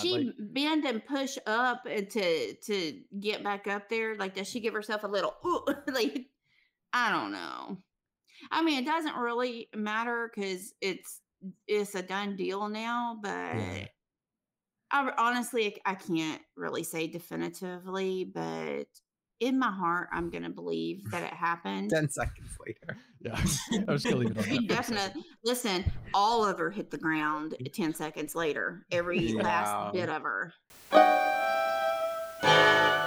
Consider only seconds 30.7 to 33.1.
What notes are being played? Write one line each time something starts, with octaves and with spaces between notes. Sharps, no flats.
C#5 D#5 F#5 G5
E5
G#2 B2 D#3 D5 E5 F#5 F#6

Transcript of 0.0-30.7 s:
she like, bend and push up to to get back up there? Like, does she give herself a little? Ooh, like, I don't know. I mean, it doesn't really matter because it's it's a done deal now, but. Yeah I, honestly, I can't really say definitively, but in my heart, I'm going to believe that it happened. 10 seconds later. Yeah. I was going to leave it on that. Definitely. Listen, all of her hit the ground 10 seconds later, every last bit of her.